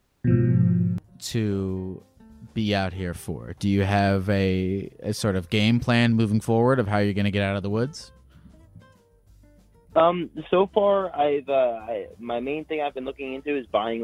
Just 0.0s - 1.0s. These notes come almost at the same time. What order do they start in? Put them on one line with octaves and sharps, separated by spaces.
B2 F3 G#2